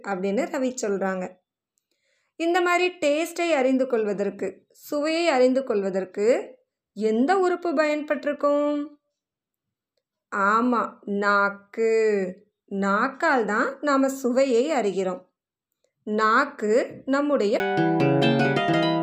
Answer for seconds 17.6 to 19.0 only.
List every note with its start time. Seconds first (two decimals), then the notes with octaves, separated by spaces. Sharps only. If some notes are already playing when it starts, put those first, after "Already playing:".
Already playing: G3 F#5 G#5
17.77 E3
18.00 C#3
18.22 A#3 G5 A5
18.39 F#5 G#5
18.45 G3
18.56 D#5 F5
18.68 E3
18.73 D#5 F5
18.83 B5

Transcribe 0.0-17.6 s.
அப்படின்னு ரவி சொல்கிறாங்க இந்த மாதிரி டேஸ்ட்டை அறிந்து கொள்வதற்கு சுவையை அறிந்து கொள்வதற்கு எந்த உறுப்பு பயன்பட்டிருக்கும்? ஆமாம் நாக்கு. நாக்கால் தான் நாம் சுவையை அறிகிறோம். நாக்கு நம்முடைய